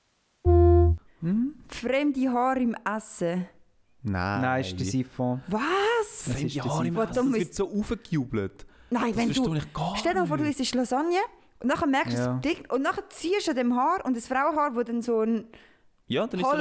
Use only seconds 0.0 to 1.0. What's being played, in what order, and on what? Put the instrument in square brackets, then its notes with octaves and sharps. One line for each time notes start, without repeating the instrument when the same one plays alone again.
[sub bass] E2 [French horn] F4